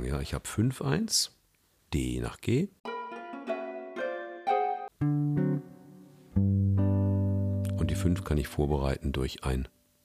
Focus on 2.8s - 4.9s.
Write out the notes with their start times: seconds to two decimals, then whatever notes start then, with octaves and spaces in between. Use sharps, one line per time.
2.85 A#4 B5
3.11 F4 B4
3.33 C#4
3.47 C#4 F#4 B4 E5
3.96 F4 C5 D5
4.47 G#4 C5 F#5 G5